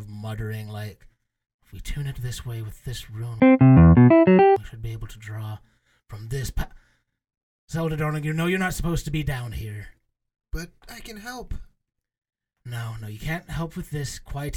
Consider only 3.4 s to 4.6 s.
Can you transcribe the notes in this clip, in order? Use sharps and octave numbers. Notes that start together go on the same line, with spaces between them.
C4
C3
E2
B2
E4
F#3
G4